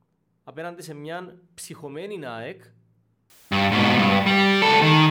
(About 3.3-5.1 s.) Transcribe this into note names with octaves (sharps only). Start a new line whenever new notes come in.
G2
G#2 B2
G2
G3
C#2 A4
D#3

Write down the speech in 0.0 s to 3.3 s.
απέναντι σε μια ψυχωμένη ΑΕΚ